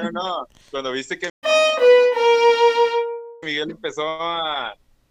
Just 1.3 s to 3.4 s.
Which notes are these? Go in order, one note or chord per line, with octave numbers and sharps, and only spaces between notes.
D#5
B4
A#4